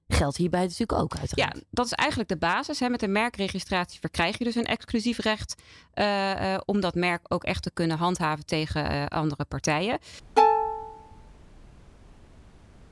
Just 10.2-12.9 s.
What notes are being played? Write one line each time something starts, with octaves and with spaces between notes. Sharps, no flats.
A4 G#5 A5